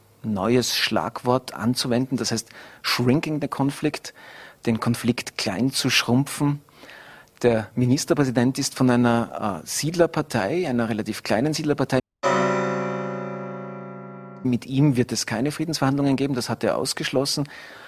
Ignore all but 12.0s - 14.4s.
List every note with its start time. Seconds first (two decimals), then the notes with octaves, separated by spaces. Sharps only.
12.23 C#3 F#3 G3 B3 C4 E4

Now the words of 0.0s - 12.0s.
neues Schlagwort anzuwenden, das heißt Shrinking the Conflict, den Konflikt klein zu schrumpfen. Der Ministerpräsident ist von einer äh, Siedlerpartei, einer relativ kleinen Siedlerpartei.